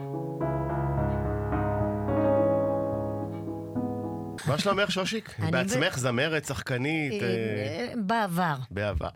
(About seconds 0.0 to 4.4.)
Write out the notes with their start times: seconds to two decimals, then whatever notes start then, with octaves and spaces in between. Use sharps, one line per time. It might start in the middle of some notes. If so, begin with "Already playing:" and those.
Already playing: C#3
0.13 E3
0.41 C#2 E4
0.69 C#2
0.97 G#2
1.25 G#2
1.52 G#2 D#4
1.81 G#2
2.08 G#2 C#4
2.17 D#4
2.24 C#4
2.37 E3
2.64 E3
2.92 G#2
3.19 E3
3.47 E3
3.75 G#2 B3
4.03 E3